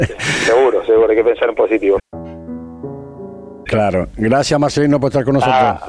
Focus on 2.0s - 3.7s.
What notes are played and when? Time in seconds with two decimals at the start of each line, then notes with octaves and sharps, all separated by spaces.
2.13 E2
2.48 B3
2.83 C#3
3.18 G3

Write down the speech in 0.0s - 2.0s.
Seguro, seguro, hay que pensar en positivo.